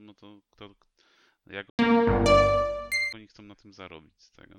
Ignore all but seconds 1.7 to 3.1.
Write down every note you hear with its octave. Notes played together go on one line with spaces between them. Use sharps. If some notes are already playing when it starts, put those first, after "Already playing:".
A#3
G1
D5
C7